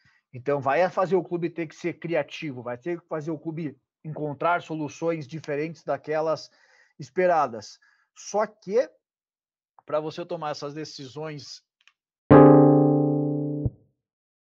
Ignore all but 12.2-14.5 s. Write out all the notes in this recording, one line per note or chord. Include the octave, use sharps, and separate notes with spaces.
D3 C4 G4 G#4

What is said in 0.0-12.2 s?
Então, vai fazer o clube ter que ser criativo, vai ter que fazer o clube encontrar soluções diferentes daquelas esperadas. Só que, para você tomar essas decisões